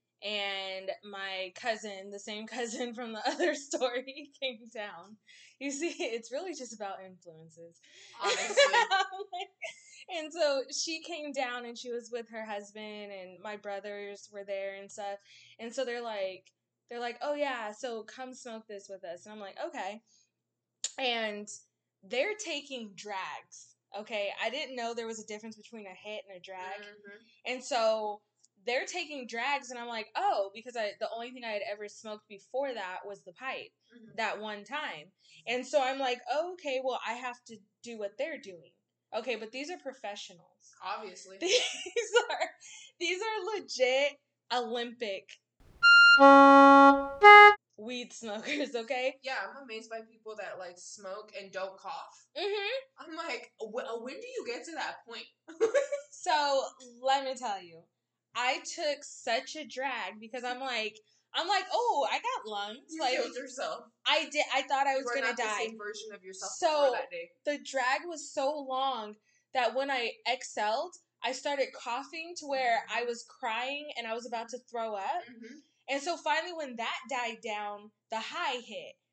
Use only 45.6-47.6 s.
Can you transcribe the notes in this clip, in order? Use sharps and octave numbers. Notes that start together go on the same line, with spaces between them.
F6
C#4
G#4